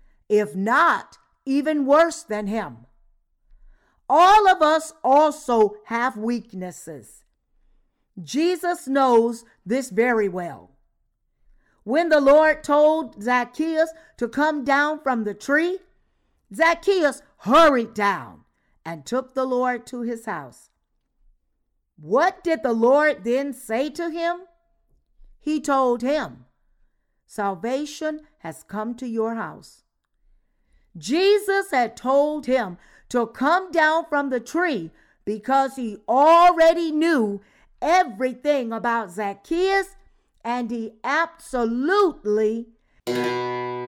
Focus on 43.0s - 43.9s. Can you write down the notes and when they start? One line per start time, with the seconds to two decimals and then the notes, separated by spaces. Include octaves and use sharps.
43.07 B2
43.15 B3
43.24 B2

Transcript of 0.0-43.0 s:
if not even worse than him. All of us also have weaknesses. Jesus knows this very well. When the Lord told Zacchaeus to come down from the tree, Zacchaeus hurried down and took the Lord to his house. What did the Lord then say to him? He told him, Salvation has come to your house. Jesus had told him to come down from the tree because he already knew everything about Zacchaeus and he absolutely